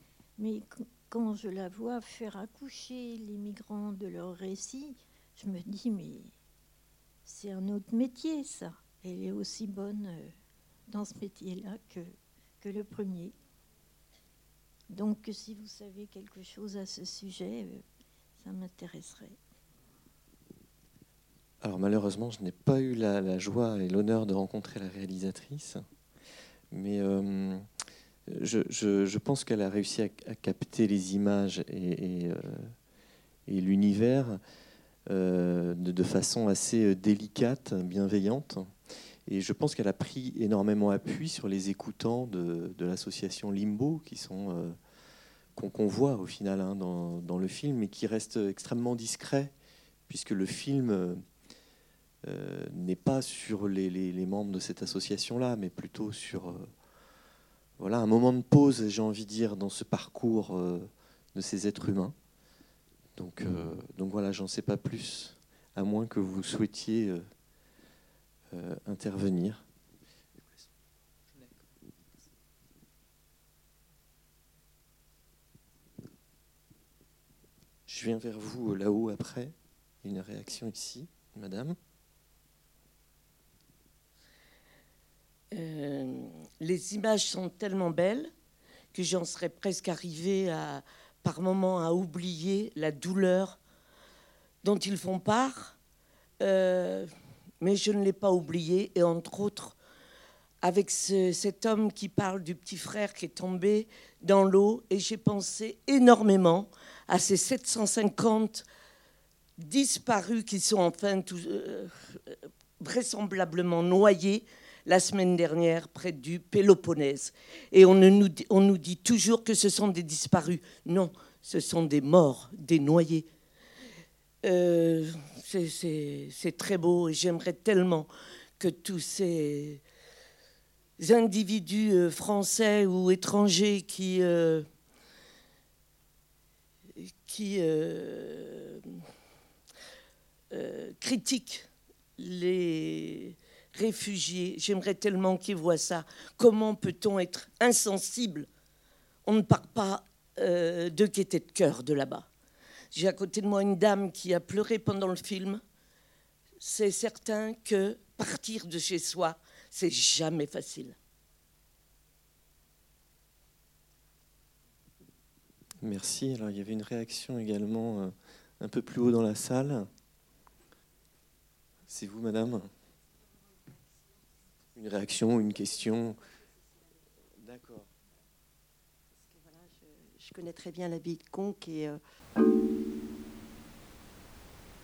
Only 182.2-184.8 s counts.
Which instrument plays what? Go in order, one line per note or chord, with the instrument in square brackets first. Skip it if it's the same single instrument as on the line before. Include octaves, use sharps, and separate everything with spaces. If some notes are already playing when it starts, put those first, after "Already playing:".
[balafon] A3 A#3 D4 D#4 F#4 A4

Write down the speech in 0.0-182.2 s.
mais quand je la vois faire accoucher les migrants de leur récit, je me dis, mais c'est un autre métier, ça elle est aussi bonne euh, dans ce métier-là que, le premier. Donc si vous savez quelque chose à ce sujet, euh, ça m'intéresserait. Alors malheureusement, je n'ai pas eu la, joie et l'honneur de rencontrer la réalisatrice, mais euh, je, pense qu'elle a réussi à, capter les images et, l'univers de, façon assez délicate, bienveillante. Et je pense qu'elle a pris énormément appui sur les écoutants de, l'association Limbo, qui sont euh, qu'on voit au final hein, dans, le film, mais qui restent extrêmement discrets, puisque le film euh, n'est pas sur les, membres de cette association-là, mais plutôt sur euh, voilà un moment de pause, j'ai envie de dire, dans ce parcours de ces êtres humains. Donc, donc voilà, j'en sais pas plus, à moins que vous souhaitiez euh, intervenir. Je viens vers vous là-haut après. Une réaction ici, madame. Euh, les images sont tellement belles que j'en serais presque arrivée à, par moments à oublier la douleur dont ils font part. Euh, mais je ne l'ai pas oublié. Et entre autres, avec cet homme qui parle du petit frère qui est tombé dans l'eau, et j'ai pensé énormément à ces 750 disparus qui sont enfin euh, vraisemblablement noyés la semaine dernière près du Péloponnèse. Et on, nous, on nous dit toujours que ce sont des disparus. Non, ce sont des morts, des noyés. Euh, c'est très beau et j'aimerais tellement que tous ces individus euh, français ou étrangers qui, euh, critiquent les réfugiés, j'aimerais tellement qu'ils voient ça. Comment peut-on être insensible? On ne part pas de gaieté de cœur de là-bas. J'ai à côté de moi une dame qui a pleuré pendant le film. C'est certain que partir de chez soi, c'est jamais facile. Merci. Alors il y avait une réaction également euh, un peu plus haut dans la salle. C'est vous, madame Une réaction, une question D'accord. je, connais très bien la vie de Conque et euh,